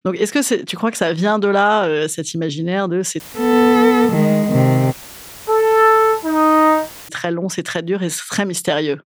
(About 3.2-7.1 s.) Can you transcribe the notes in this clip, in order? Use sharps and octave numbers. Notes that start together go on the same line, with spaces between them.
B3 A4
D#3 G#3
C3 D#3
A4
D#4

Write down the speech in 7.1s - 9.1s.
très long, c'est très dur et c'est très mystérieux?